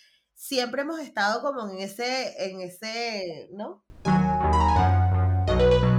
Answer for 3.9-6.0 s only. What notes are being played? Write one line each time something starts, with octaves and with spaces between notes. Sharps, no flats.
D#2 D#3 F#3 G#5
D#2 D#3 F#3
B5
A#5
G#5
F#2 F3 F#5
F#2 F3
B1 B2 F#3 D#5
B4
B4
B2 F#3